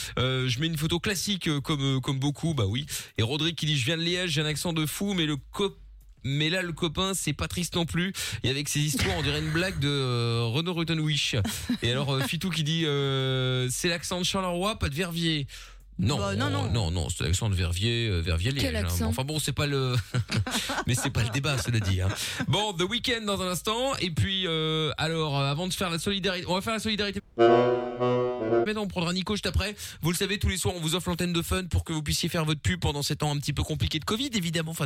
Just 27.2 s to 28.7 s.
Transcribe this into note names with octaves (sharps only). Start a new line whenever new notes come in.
A#2
B2
B2
A2
A#2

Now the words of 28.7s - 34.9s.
maintenant. On prendra Nico juste après. Vous le savez, tous les soirs, on vous offre l'antenne de fun pour que vous puissiez faire votre pub pendant ces temps un petit peu compliqués de Covid, évidemment, enfin